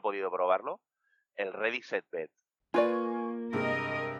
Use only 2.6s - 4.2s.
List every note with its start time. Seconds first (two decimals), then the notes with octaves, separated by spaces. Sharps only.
2.74 A#3 F4 B4 D5 G#5 C#6
3.53 G2 C3 G#3 A#4 D#5